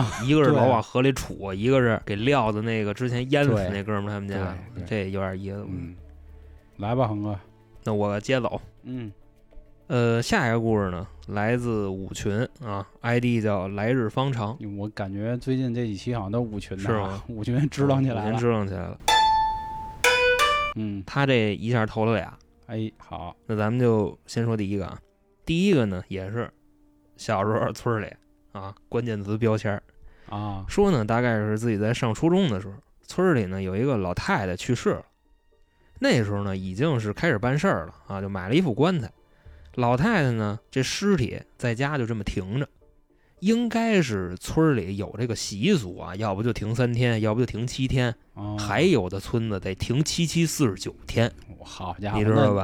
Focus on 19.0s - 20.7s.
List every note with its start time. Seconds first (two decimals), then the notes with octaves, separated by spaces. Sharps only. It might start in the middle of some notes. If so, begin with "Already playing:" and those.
19.08 A5
20.04 B4
20.39 D5